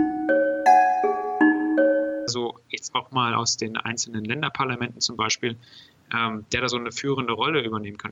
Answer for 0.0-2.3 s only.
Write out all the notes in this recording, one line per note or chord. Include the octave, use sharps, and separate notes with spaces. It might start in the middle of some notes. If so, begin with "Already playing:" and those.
Already playing: D#4 F#5
C#5
F#5 G#5
G#4
D#4
C#5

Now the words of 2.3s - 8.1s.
so jetzt auch mal aus den einzelnen Länderparlamenten zum Beispiel, ähm, der da so eine führende Rolle übernehmen kann?